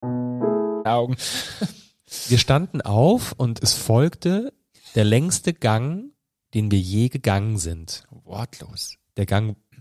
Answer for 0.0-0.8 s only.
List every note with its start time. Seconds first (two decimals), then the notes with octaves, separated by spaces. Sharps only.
0.03 B2
0.40 A3 E4 G#4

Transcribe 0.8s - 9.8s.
Augen. Wir standen auf und es folgte der längste Gang, den wir je gegangen sind. Wortlos. Der Gang